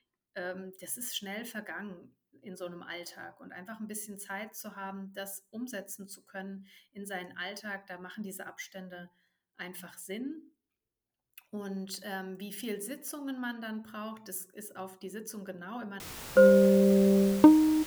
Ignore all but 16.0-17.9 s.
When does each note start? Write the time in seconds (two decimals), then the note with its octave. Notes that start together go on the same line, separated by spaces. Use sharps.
16.37 G3 C5
17.44 D#4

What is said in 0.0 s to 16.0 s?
ähm, das ist schnell vergangen in so 'nem Alltag. Und einfach 'n bisschen Zeit zu haben, das umsetzen zu können in seinen Alltag, da machen diese Abstände einfach Sinn. Und, ähm, wie viel Sitzungen man dann braucht, das ist auf die Sitzung genau immer